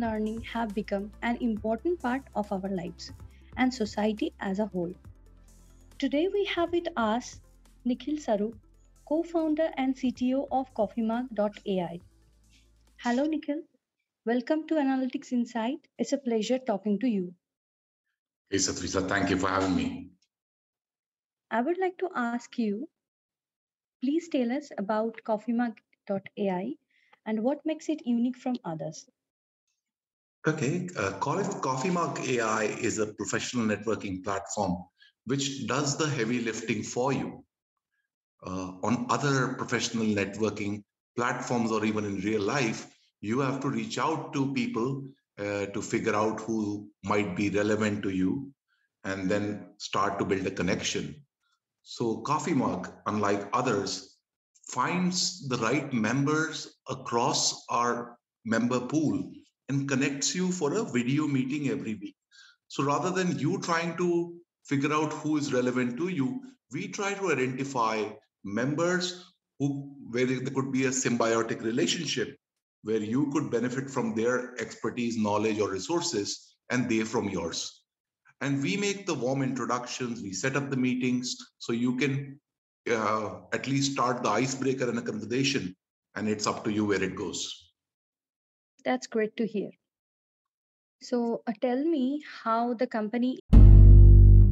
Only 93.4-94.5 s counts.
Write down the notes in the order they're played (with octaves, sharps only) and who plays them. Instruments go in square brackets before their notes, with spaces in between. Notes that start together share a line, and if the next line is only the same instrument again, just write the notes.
[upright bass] G1 G2